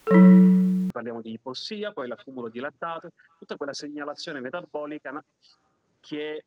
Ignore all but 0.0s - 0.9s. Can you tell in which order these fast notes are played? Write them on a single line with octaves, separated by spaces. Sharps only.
A4 F#3 E4